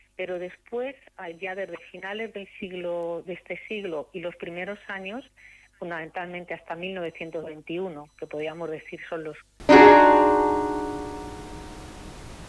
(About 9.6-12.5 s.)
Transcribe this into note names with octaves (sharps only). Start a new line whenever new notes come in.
D4 D#4 F4 F#4 G#4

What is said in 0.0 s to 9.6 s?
pero después, ya desde finales del siglo, de este siglo y los primeros años, fundamentalmente hasta 1921, que podríamos decir son los